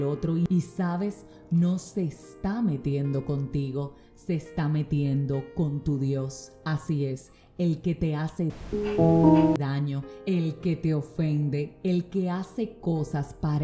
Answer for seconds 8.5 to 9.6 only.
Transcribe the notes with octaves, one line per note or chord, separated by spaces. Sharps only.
G#3
E3
D#4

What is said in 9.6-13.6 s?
daño, el que te ofende, el que hace cosas para